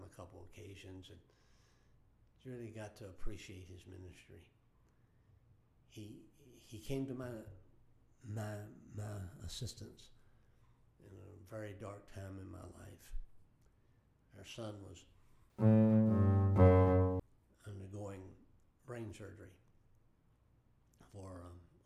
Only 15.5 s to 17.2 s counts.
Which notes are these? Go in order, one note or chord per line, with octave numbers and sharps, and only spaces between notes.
A2
G2
F#2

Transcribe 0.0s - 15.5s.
a couple occasions and really got to appreciate his ministry. He he came to my my my assistance in a very dark time in my life. Our son was